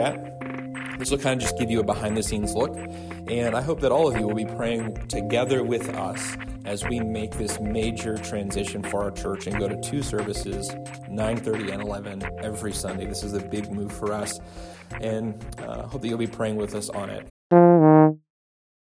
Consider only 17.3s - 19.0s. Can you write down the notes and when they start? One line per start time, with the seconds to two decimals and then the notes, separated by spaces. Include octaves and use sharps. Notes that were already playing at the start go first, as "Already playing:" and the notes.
17.52 F3
17.80 D#3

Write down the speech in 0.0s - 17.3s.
at, this will kind of just give you a behind the scenes look. And I hope that all of you will be praying together with us as we make this major transition for our church and go to two services, 9:30 and 11 every Sunday. This is a big move for us, and uh, hope that you'll be praying with us on it.